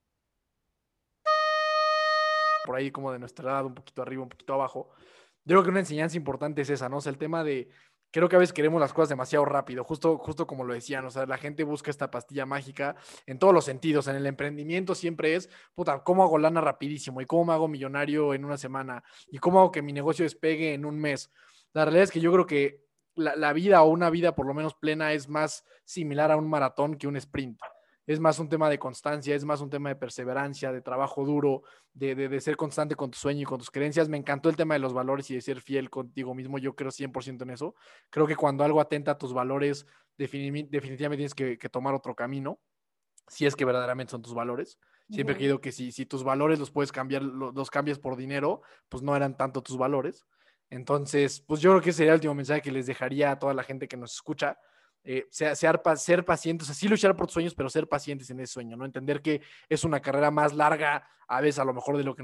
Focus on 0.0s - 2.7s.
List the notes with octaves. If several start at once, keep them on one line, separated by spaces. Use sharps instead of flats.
D#5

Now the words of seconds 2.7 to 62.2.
por ahí como de nuestra edad, un poquito arriba, un poquito abajo. Yo creo que una enseñanza importante es esa, ¿no? O sea, el tema de, creo que a veces queremos las cosas demasiado rápido, justo, justo como lo decían, o sea, la gente busca esta pastilla mágica en todos los sentidos, en el emprendimiento siempre es, puta, ¿cómo hago lana rapidísimo? ¿Y cómo me hago millonario en una semana? ¿Y cómo hago que mi negocio despegue en un mes? La realidad es que yo creo que la, la, vida o una vida por lo menos plena es más similar a un maratón que un sprint. Es más un tema de constancia, es más un tema de perseverancia, de trabajo duro, de, de, de, ser constante con tu sueño y con tus creencias. Me encantó el tema de los valores y de ser fiel contigo mismo. Yo creo 100% en eso. Creo que cuando algo atenta a tus valores, definitivamente tienes que, que, tomar otro camino, si es que verdaderamente son tus valores. Siempre he creído que si, si tus valores los puedes cambiar, los, los cambias por dinero, pues no eran tanto tus valores. Entonces, pues yo creo que sería el último mensaje que les dejaría a toda la gente que nos escucha eh, ser, ser, ser, pacientes, así luchar por tus sueños, pero ser pacientes en ese sueño, ¿no? Entender que es una carrera más larga, a veces a lo mejor de lo que